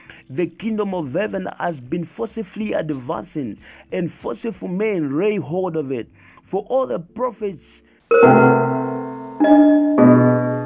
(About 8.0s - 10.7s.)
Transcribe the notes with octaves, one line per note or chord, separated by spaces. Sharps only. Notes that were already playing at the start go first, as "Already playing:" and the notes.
A#4 C5
C3 A3 B4 F#5 G5
D4 D#5
B2 G#4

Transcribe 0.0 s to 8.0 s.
the kingdom of heaven has been forcibly advancing, and forceful men lay hold of it. For all the prophets